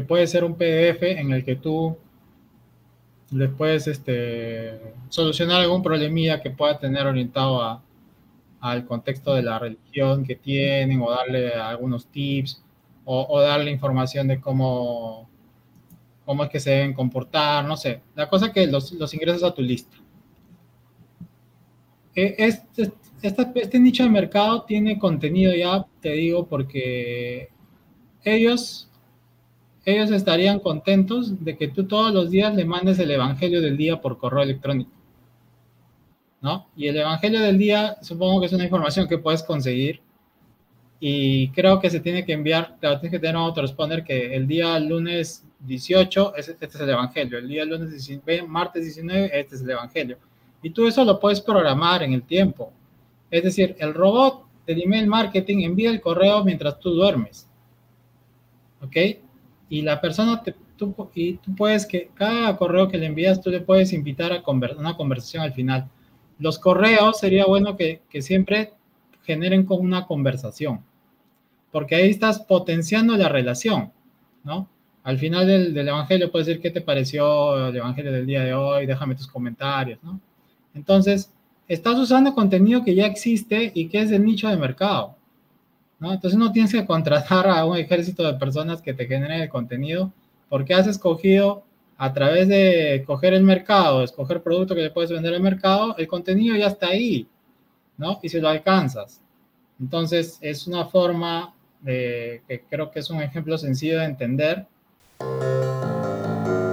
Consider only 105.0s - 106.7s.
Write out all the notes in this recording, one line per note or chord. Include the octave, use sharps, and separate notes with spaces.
C2
C3
C4
A1
G2
A1
F#2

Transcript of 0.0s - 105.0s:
puede ser un PDF en el que tú les puedes este, solucionar algún problemilla que pueda tener orientado al contexto de la religión que tienen o darle algunos tips o, darle información de cómo, cómo es que se deben comportar, no sé. La cosa que los, los ingresas a tu lista. Eh, este, este, nicho de mercado tiene contenido ya, te digo, porque ellos, ellos estarían contentos de que tú todos los días le mandes el Evangelio del día por correo electrónico. ¿No? Y el Evangelio del día, supongo que es una información que puedes conseguir. Y creo que se tiene que enviar, claro, tienes que tener un autoresponder que el día lunes 18, este es el Evangelio. El día lunes 19, martes 19, este es el Evangelio y tú eso lo puedes programar en el tiempo. Es decir, el robot del email marketing envía el correo mientras tú duermes. ¿Ok? Y la persona, tú, y tú puedes que cada correo que le envías, tú le puedes invitar a una conversación al final. Los correos sería bueno que, que siempre generen como una conversación, porque ahí estás potenciando la relación, ¿no? Al final del, del Evangelio puedes decir qué te pareció el Evangelio del día de hoy, déjame tus comentarios, ¿no? Entonces, estás usando contenido que ya existe y que es del nicho de mercado. ¿No? Entonces no tienes que contratar a un ejército de personas que te generen el contenido porque has escogido a través de coger el mercado, escoger producto que le puedes vender al mercado, el contenido ya está ahí, ¿no? Y si lo alcanzas. Entonces es una forma de, que creo que es un ejemplo sencillo de entender